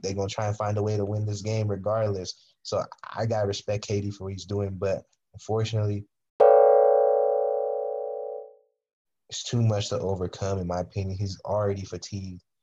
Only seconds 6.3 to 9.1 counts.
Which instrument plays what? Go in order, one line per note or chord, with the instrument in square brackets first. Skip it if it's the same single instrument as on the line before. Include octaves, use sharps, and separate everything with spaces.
[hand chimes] A4 B4 C#5 D5 F5 G5